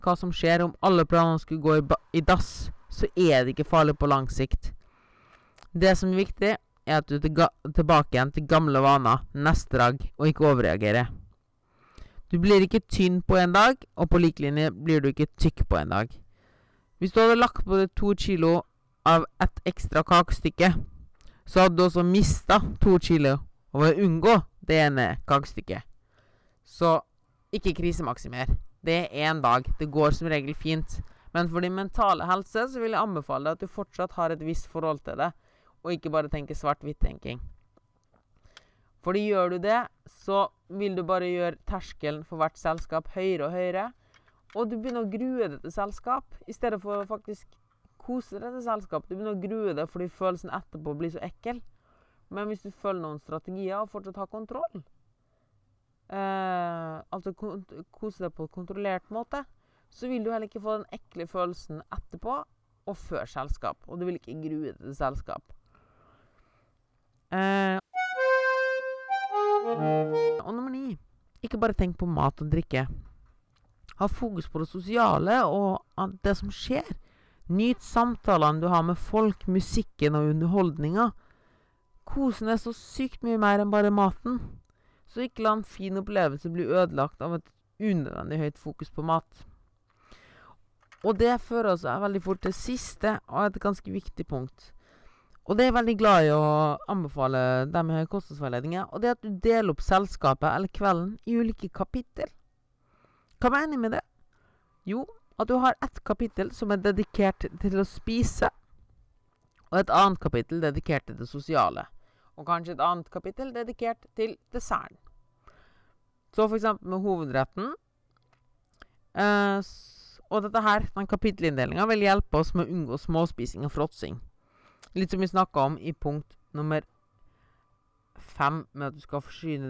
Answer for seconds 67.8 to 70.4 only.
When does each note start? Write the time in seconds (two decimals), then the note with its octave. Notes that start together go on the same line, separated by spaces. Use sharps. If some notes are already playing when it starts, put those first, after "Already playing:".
67.96 F#5
68.17 C5
69.11 G5
69.32 G#4
69.61 A#3
69.74 D#3
70.12 A#4